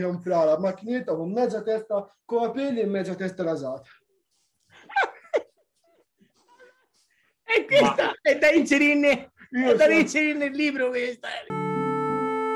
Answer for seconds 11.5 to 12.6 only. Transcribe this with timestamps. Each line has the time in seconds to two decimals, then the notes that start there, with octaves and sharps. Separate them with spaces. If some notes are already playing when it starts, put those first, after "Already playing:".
Already playing: D3 F#3 A4
11.75 C4
12.10 C4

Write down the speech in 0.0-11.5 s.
a comprare la macchinetta con mezza testa con capelli e mezza testa rasata. E questa è da inserire, Io da sono- inserire nel libro questa.